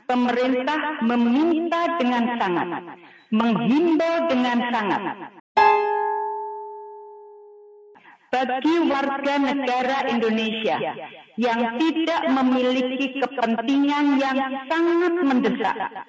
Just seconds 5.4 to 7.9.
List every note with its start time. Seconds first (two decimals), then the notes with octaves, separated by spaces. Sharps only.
5.57 G#4 G#5 A5 C6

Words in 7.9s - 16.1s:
bagi warga negara Indonesia yang tidak memiliki kepentingan yang sangat mendesak